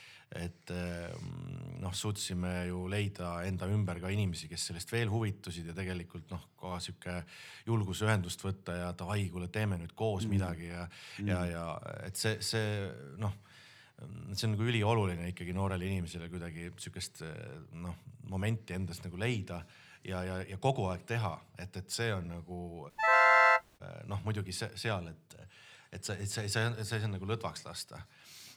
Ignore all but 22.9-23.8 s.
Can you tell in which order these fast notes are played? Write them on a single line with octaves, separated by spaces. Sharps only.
A5 E5 C5 F5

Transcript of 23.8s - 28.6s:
noh, muidugi see, seal, et, et sa, et sa ei saa, sa ei saa nagu lõdvaks lasta